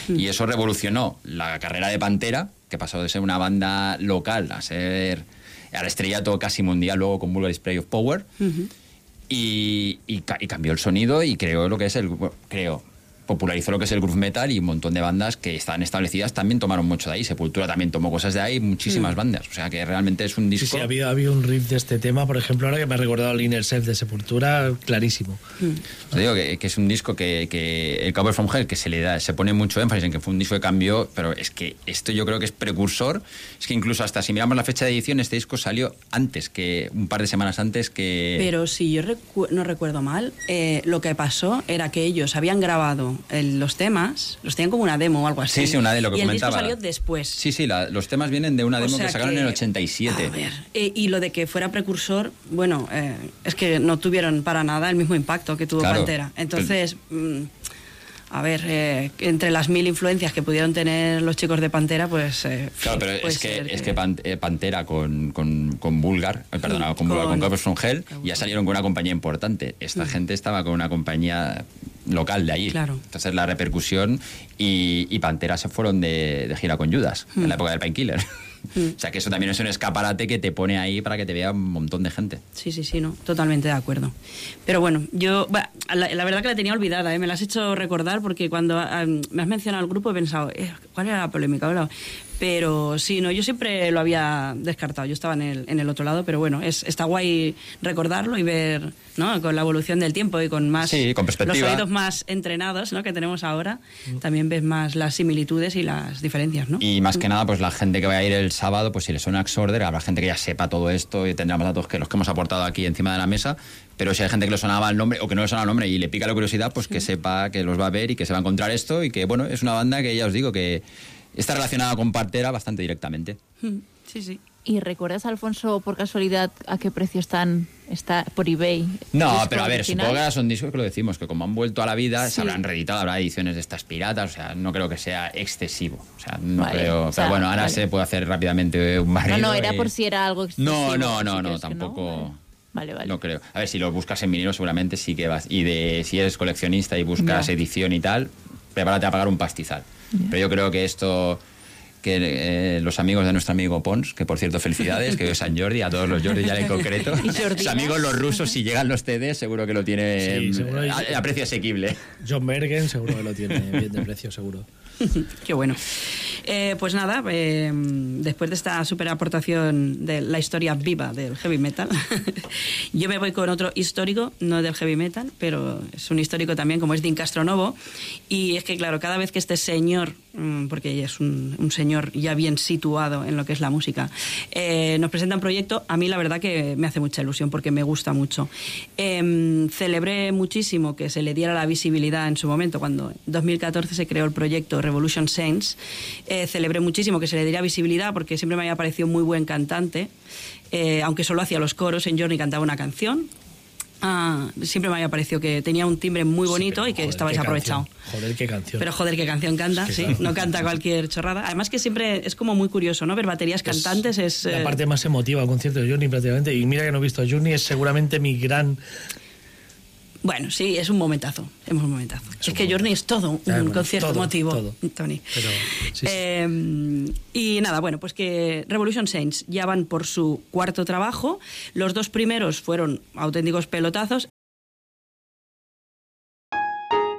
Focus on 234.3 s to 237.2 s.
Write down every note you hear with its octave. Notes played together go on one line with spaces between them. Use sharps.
G#5
G#4 A#5